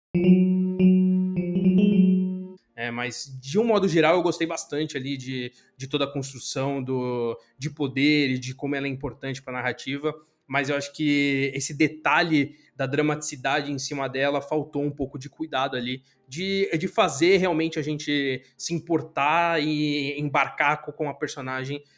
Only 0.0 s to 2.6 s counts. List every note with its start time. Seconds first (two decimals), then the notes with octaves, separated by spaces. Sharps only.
0.15 F3
0.24 F#3
0.79 F#3
1.36 F3
1.55 G3
1.64 F#3
1.78 G#3
1.92 F#3